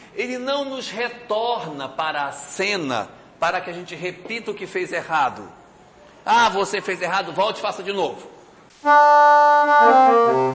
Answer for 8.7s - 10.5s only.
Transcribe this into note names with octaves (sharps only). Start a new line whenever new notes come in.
D4
D4
A#3
C4
A#3
C3